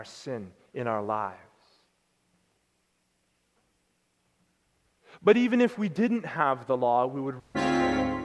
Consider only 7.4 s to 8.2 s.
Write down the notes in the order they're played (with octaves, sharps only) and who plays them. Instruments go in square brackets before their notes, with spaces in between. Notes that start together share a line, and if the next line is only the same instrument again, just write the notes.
[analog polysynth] D2 G#2 C4 F4 C#5 B6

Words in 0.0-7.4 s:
sin in our lives. But even if we didn't have the law, we would